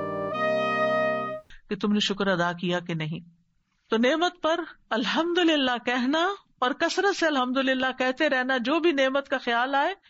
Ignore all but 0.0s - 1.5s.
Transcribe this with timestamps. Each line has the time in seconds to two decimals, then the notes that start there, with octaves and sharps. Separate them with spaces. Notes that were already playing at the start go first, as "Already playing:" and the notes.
Already playing: G2 D#3 G3 D5
0.31 C3 G3 A#3 D#5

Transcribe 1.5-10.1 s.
کہ تم نے شکر ادا کیا کہ نہیں۔ تو نعمت پر الحمد للہ کہنا اور کثرت سے الحمد للہ کہتے رہنا، جو بھی نعمت کا خیال آئے،